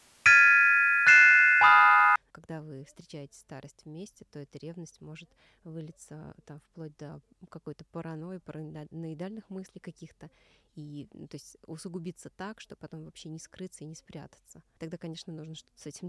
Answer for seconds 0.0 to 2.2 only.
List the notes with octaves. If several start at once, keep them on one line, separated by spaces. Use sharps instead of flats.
F6 G#6 A6 B6 D7 D#7
F#6 A6 C7 E7
G#5 B5 D#6 F6